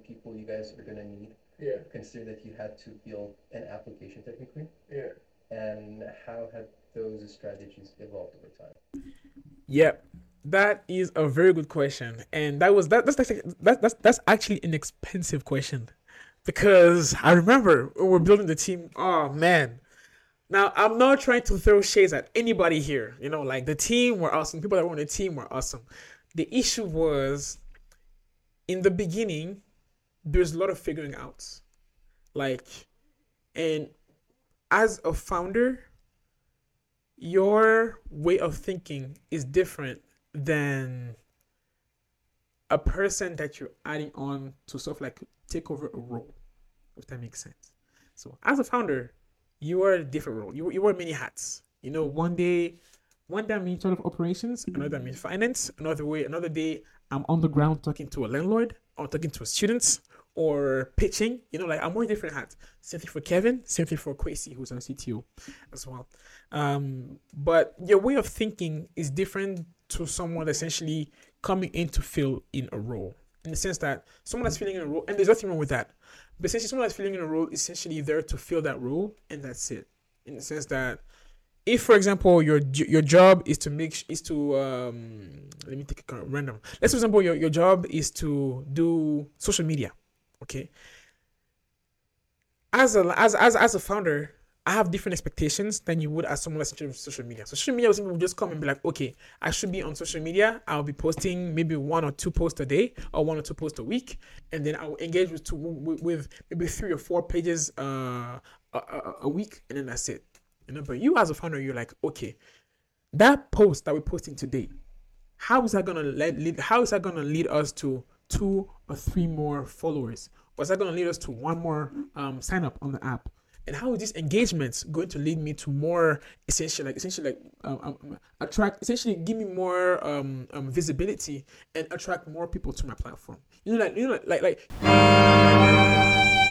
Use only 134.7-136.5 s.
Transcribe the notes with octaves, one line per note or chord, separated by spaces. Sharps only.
G#2 D#3 G3 F5
G5